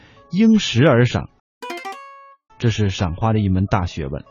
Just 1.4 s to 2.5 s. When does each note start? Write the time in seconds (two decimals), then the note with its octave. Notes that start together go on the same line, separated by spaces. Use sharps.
1.62 B4
1.70 F4
1.77 C5
1.85 G4
1.92 C#5